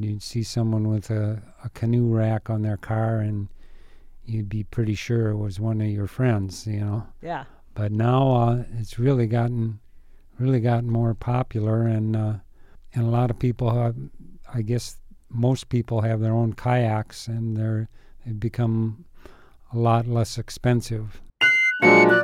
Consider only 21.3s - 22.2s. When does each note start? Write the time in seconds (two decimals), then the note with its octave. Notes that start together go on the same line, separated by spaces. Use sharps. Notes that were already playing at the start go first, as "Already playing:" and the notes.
21.41 F#6 C7 F7
21.82 A#2 F3 F#3 G#3 D4 C#7
22.09 D5 F#6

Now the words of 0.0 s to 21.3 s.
You'd see someone with a, a canoe rack on their car, and you'd be pretty sure it was one of your friends, you know. Yeah. But now uh, it's really gotten really gotten more popular, and uh, and a lot of people have. I guess most people have their own kayaks, and they're they've become a lot less expensive.